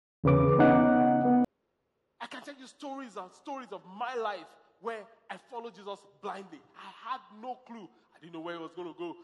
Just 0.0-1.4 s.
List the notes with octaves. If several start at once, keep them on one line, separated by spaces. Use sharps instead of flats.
E2 C#3 B4 D6
B3 C#4 D#4 F#5
B3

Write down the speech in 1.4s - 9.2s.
I can tell you stories and stories of my life where I followed Jesus blindly. I had no clue. I didn't know where he was going to go.